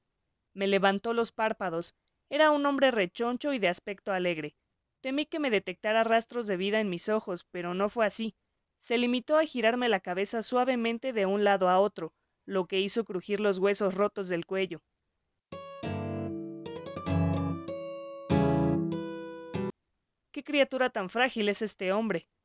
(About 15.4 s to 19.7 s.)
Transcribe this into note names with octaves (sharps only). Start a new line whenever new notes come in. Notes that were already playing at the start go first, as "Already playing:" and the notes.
C#5
G2 D3 A#3 E4 D5
A#4
B4
C#5
D5
F#2 C#3 E3 E5
C#5
D5
C#5
E2 C#3 G3 C#4 E4
B4
B2 G3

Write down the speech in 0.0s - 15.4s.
Me levantó los párpados. Era un hombre rechoncho y de aspecto alegre. Temí que me detectara rastros de vida en mis ojos, pero no fue así. Se limitó a girarme la cabeza suavemente de un lado a otro, lo que hizo crujir los huesos rotos del cuello.